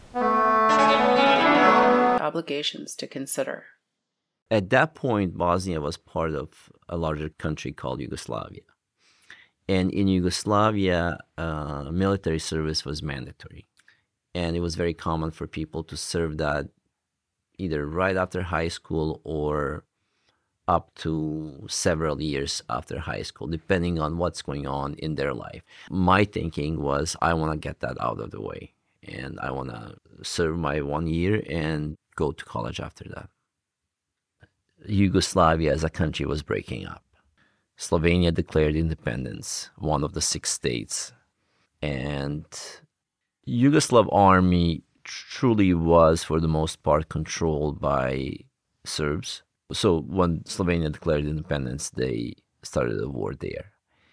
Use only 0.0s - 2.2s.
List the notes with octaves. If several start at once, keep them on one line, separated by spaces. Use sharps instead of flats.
B3
A3
D4
C#4
B3
B3
B3 C#4
A3
G3
E4
D4
F#3 B3
A3
B3